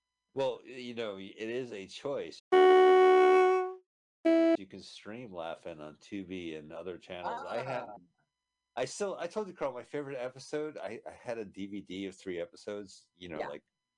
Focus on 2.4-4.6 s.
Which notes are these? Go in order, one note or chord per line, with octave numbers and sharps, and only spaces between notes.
F#4
E4